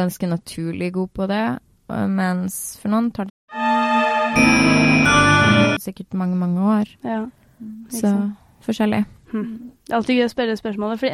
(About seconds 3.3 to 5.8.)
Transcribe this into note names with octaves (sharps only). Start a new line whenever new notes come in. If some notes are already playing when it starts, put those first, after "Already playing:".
A#3 D#5 A5
G#1 D#3 A#3 C4 E4 D7 D#7
G1 D4 D5 F6 F#6 D#7
A#2 G#3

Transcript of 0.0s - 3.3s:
ganske naturlig god på det, mens for noen tar